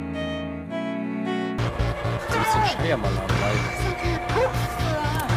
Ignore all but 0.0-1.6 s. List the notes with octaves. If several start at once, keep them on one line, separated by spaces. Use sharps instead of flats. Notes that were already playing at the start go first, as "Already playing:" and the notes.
Already playing: E2 D#3 A3 C#4
D#5
B2 F#3 A3 C#4 E4
F#4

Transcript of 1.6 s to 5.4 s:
So ein bisschen Shyamalan, weil. It's okay.